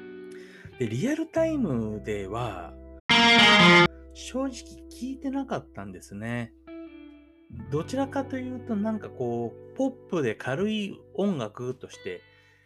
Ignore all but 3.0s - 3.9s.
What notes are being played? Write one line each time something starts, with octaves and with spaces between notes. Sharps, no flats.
A#3
G#3
F3